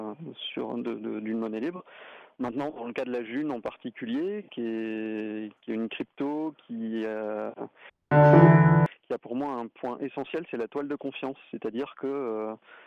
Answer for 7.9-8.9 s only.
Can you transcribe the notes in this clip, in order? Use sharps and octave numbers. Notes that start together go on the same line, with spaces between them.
D3
E3